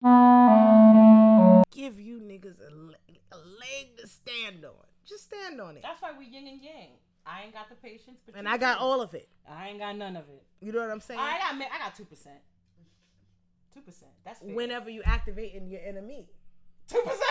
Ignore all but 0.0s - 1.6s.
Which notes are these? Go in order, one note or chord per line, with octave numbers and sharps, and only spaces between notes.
B3
A3
A3
F#3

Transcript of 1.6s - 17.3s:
give you niggas a leg, a leg to stand on. Just stand on it. That's why we yin and yang. I ain't got the patience, but And I got do. all of it. I ain't got none of it. You know what I'm saying? I got I got two percent. Two percent. That's fair. Whenever you activate in your enemy. two percent.